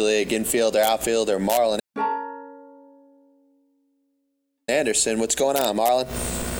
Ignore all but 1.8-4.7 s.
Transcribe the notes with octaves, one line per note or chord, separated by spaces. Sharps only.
C#4 A#4 A5 A#5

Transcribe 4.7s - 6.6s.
Anderson. What's going on, Marlon?